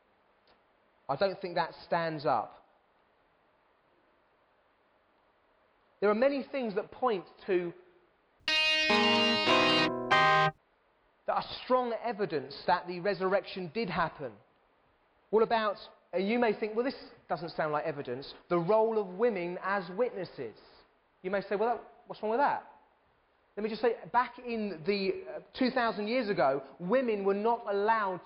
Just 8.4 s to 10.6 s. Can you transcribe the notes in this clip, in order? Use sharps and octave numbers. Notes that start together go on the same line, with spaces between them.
D#4
A#2 G#3
B2 D#3 E3 E4 C5
D#3 G4 D#5 C6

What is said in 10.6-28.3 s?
that are strong evidence that the resurrection did happen. What about, you may think, well, this doesn't sound like evidence, the role of women as witnesses. You may say, well, that, what's wrong with that? Let me just say, back in the uh, 2,000 years ago, women were not allowed